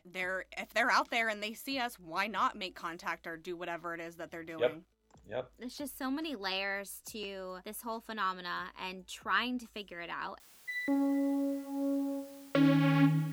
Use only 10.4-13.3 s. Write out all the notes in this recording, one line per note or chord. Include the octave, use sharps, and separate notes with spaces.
B6
C#4
D#3 C#4